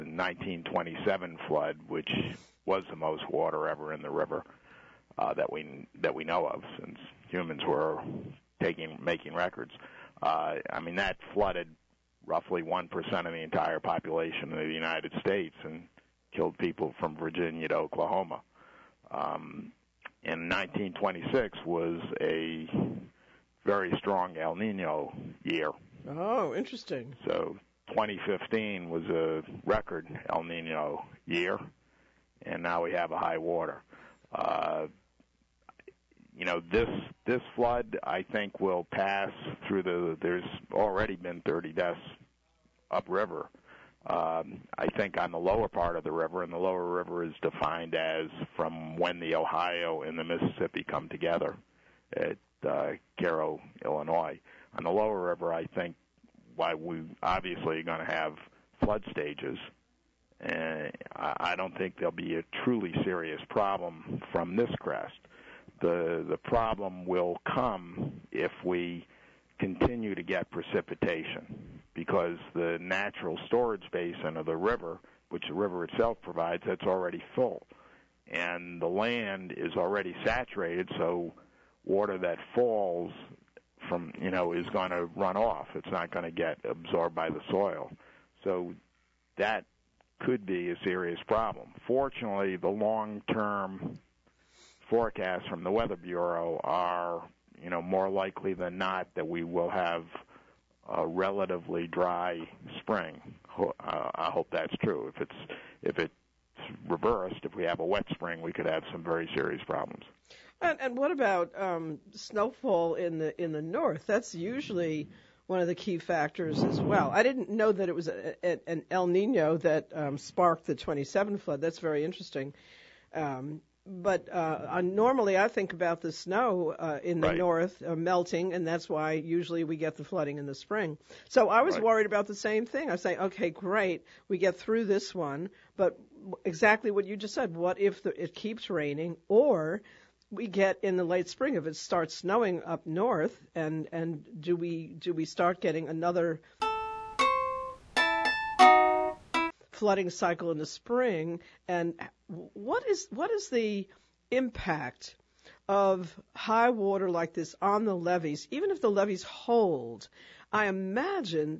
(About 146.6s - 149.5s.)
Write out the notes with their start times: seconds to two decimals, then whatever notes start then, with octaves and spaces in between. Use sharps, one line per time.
146.62 A4
147.19 C5 C#6
147.97 E4 A5
148.25 A5
148.59 D#4 F4 F#4
149.34 E4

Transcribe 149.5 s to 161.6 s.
flooding cycle in the spring? And what is what is the impact? of high water like this on the levees, even if the levees hold, I imagine